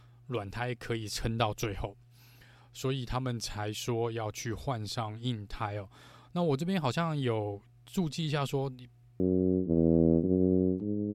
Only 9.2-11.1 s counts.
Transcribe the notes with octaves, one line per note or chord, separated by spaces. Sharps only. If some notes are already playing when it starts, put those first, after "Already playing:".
Already playing: F#2
E2
F#2
G#2